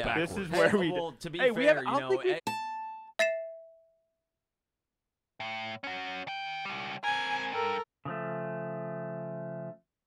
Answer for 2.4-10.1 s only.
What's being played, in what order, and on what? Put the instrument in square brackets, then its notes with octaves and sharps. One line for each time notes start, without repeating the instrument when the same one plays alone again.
[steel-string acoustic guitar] A5
[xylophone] E5 A6 C7 E7
[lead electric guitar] A2
C#4 F#4
D#3 G5
C#2 G3
[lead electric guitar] C4 A#4 [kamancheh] G#5
[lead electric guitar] G2 [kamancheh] A4 A#4
[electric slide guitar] C#3 F3 A3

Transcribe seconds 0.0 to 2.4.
backwards. This is where we. well, to be Hey, we fair, have- I you don't know, think